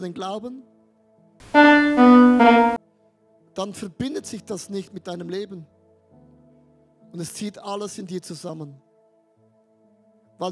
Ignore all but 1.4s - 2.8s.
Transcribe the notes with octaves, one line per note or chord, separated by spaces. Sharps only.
D4
B3
A#3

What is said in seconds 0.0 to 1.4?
den Glauben,